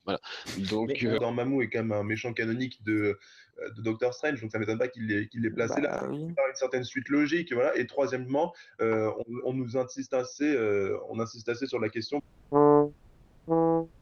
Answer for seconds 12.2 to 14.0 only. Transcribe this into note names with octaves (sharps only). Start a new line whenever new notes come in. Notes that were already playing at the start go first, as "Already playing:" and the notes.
D3
E3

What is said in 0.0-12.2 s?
Voilà. Donc, euh, Dormammu est quand même un méchant canonique de, de Doctor Strange, donc ça m'étonne pas qu'il l'ait qu'il l'ait placé là. Bah, oui. par une certaine suite logique, voilà. Et troisièmement, euh, on, on nous insiste assez, euh, on insiste assez sur la question